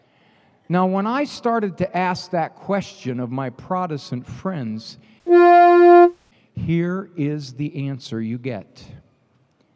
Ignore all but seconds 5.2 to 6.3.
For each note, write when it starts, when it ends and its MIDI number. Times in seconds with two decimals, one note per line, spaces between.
5.29 6.04 65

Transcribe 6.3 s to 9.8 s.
here is the answer you get